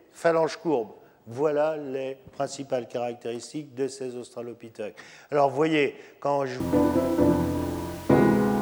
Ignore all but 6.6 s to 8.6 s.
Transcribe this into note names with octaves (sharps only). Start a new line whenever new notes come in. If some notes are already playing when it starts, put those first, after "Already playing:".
Already playing: F2 C3 E3
B3 D4
C4 E4
F2 C3 E3 B3 D4
D2 C3 E3 G#3 B3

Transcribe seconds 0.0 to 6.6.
phalange courbe. Voilà les principales caractéristiques de ces australopithèques. Alors vous voyez, quand je